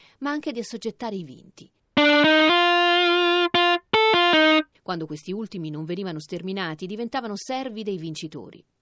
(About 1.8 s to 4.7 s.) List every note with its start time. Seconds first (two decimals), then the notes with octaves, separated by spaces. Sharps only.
1.98 D4
2.24 D#4
2.49 F4
3.55 F4
3.94 A4
4.13 F4
4.33 D#4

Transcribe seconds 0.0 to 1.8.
ma anche di assoggettare i vinti.